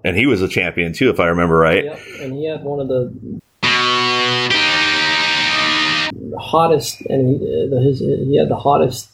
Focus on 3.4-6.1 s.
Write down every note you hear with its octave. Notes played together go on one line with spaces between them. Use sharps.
B2
D#4 G4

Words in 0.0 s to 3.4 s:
and he was a champion too, if I remember right. Yep. And he had one of the